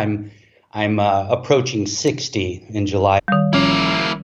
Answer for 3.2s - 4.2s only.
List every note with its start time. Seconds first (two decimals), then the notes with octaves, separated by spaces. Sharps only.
3.28 D#3 G3
3.53 A1 F3 A#3 C#4 E4